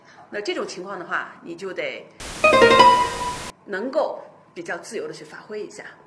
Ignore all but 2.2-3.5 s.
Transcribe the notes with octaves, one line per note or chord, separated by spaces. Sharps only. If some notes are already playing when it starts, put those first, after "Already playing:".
D#5
C5
A#4
C5
B5